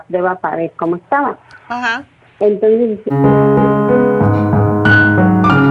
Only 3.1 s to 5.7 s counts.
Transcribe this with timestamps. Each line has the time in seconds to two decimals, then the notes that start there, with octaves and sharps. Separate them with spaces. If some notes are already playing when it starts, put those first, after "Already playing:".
Already playing: C#3
3.24 G#3
3.57 G#3
3.89 B3
4.21 G#2
4.53 G#2
4.85 G#2 F#6
5.17 F#3
5.44 D6
5.49 C#3 F6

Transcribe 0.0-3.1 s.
prueba para ver cómo estaba. Ajá. Entonces